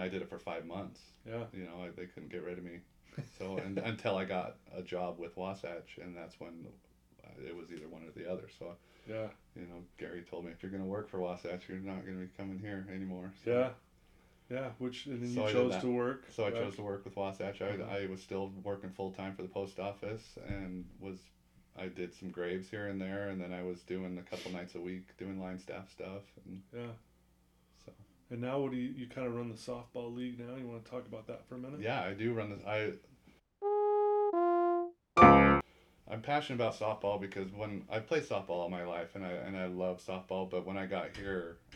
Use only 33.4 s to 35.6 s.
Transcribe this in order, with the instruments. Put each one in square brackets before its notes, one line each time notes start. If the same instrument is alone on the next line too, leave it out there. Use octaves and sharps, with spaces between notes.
[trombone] G#4
F4
[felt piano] C#2 D6 [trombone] F3